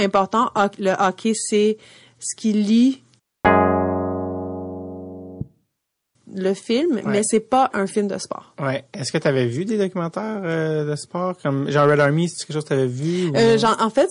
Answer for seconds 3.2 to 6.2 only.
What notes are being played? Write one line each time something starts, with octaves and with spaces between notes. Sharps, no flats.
F#2 G#3 G#4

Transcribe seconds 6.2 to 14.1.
le film, mais c'est pas un film de sport. Ouais. Est-ce que tu avais vu des documentaires euh, de sport? Comme genre Red Army, c'est quelque chose que tu avais vu euh, genre, en fait,